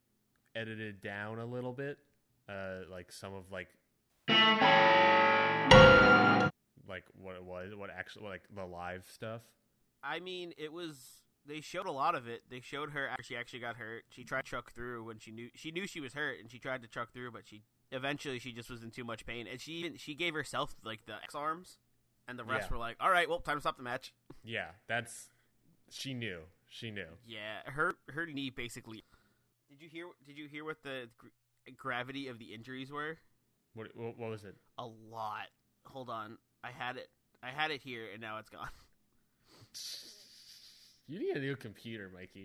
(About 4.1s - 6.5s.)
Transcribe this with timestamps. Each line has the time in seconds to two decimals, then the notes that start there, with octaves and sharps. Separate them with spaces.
4.30 A3
4.61 C#4 A4 G5 B5
5.71 A2 G3 B3 C5 G#5 A#5 C#6 F6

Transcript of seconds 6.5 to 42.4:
like what it was, what actually like the live stuff. I mean, it was. They showed a lot of it. They showed her after she actually got hurt. She tried to chuck through when she knew she knew she was hurt, and she tried to chuck through, but she eventually she just was in too much pain, and she even- she gave herself like the X arms, and the rest Yeah. were like, "All right, well, time to stop the match." Yeah, that's she knew. She knew. Yeah, her her knee basically. Did you hear? Did you hear what the gr- gravity of the injuries were? What, what what was it? A lot. Hold on. I had it. I had it here, and now it's gone. You need a new computer, Mikey.